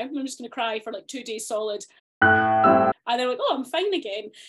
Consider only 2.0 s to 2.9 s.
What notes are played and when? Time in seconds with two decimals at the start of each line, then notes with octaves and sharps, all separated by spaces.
2.22 A2 F#6
2.64 G3 C4 E4 E6